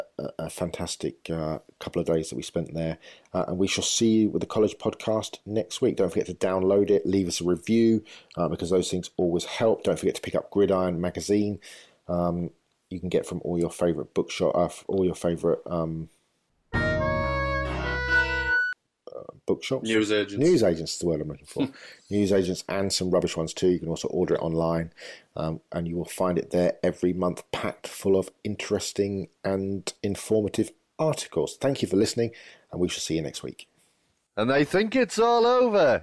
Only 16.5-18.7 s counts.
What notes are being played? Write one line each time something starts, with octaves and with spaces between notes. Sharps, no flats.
F#1 E2 A#2 D#4 A#4
C#5
C2
E2 G2 F#4
B4
E4 A#4 F#6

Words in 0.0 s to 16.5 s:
a, a, fantastic uh, couple of days that we spent there. and we shall see you with the college podcast next week. Don't forget to download it, leave us a review because those things always help. Don't forget to pick up Gridiron magazine. Um, you can get from all your favorite bookshop, uh, all your favorite um,